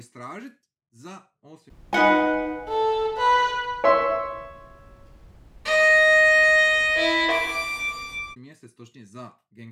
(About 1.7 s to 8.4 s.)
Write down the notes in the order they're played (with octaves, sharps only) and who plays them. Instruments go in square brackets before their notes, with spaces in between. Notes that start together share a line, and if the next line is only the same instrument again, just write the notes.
[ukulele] D#4 B4 F#5 G#5
[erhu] A4
B4
[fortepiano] C#5 E5 C6
[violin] D#5
E4
D6